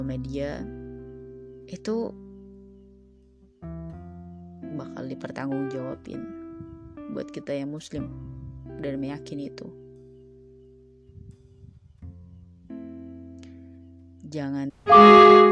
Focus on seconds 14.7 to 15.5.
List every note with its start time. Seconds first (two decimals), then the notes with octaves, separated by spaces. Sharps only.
14.89 G#3 F#4 G#4 F5 D6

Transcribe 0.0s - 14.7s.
media itu bakal dipertanggungjawabin buat kita yang muslim dan meyakini itu jangan